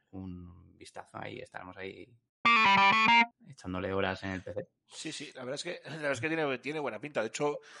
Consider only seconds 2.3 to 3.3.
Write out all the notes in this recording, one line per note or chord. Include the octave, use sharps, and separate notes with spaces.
A#3
A3
G3
G3
A3
A#3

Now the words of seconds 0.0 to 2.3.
un vistazo ahí, estaremos ahí